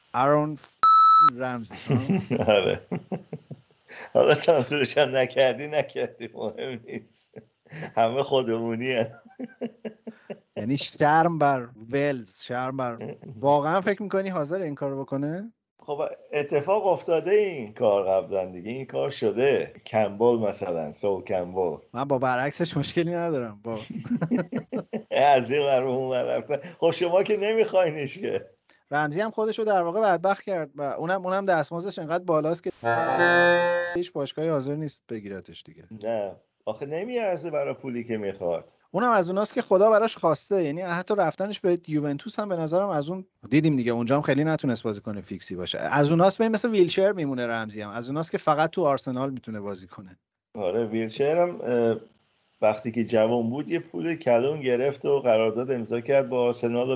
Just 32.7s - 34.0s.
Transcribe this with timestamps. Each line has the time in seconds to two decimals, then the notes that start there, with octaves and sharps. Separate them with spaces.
32.85 A#2
32.96 E3
33.07 C3
33.18 F3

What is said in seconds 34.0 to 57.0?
هیچ باشگاهی حاضر نیست بگیرتش دیگه. نه. آخه نمیارزه برای پولی که می‌خواد. اونم از اوناست که خدا براش خواسته. یعنی حتی رفتنش به یوونتوس هم به نظرم از اون دیدیم دیگه. اونجا هم خیلی نتونست بازی کنه فیکسی باشه. از اوناست به مثل ویلچر میمونه رمزی هم. از اوناست که فقط تو آرسنال می‌تونه بازی کنه. آره ویلچر هم وقتی که جوان بود یه پول کلون گرفت و قرارداد امضا کرد با آرسنال و